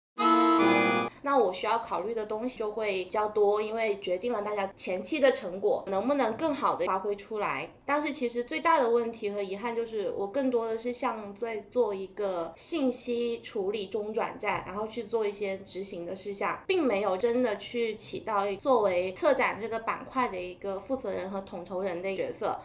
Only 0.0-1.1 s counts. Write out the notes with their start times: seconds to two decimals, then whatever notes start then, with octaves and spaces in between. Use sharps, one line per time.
0.19 F3 A#3 E4 A4 E6
0.59 G#1 A#2 G3 B3 G#4 D6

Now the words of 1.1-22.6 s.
那我需要考虑的东西就会比较多，因为决定了大家前期的成果能不能更好的发挥出来。但是其实最大的问题和遗憾就是，我更多的是像在做一个信息处理中转站，然后去做一些执行的事项，并没有真的去起到作为策展这个板块的一个负责人和统筹人的角色。